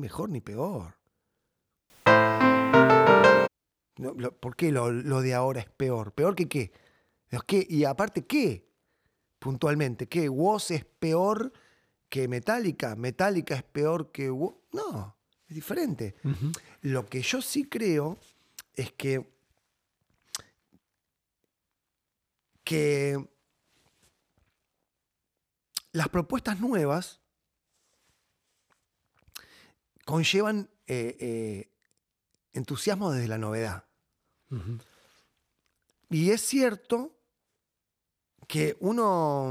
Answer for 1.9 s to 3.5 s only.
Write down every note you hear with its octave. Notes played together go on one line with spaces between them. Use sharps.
A2 C5
C4
C3 A#4
A4
G3 A#4
C5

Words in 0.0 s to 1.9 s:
mejor ni peor.